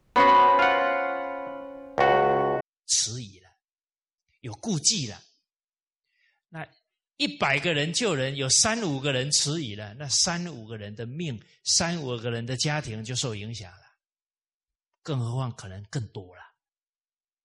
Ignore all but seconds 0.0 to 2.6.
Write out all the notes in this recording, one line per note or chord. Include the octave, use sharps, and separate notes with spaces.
B3 C#4 F#4 C5 B5
F4 F#5
C#2 F#4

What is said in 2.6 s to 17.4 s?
迟疑了，有顾忌了，那。一百个人救人，有三五个人迟疑了，那三五个人的命，三五个人的家庭就受影响了，更何况可能更多了。